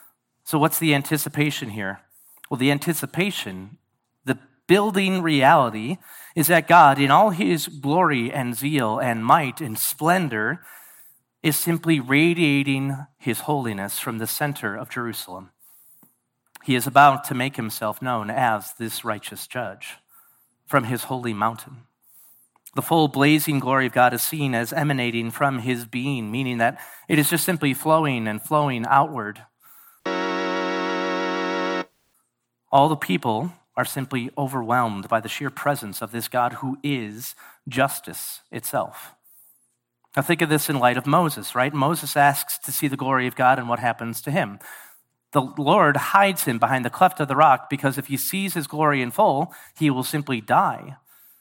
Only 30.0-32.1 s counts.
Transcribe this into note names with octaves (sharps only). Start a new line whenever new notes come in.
F#3 C#4 E4 A#4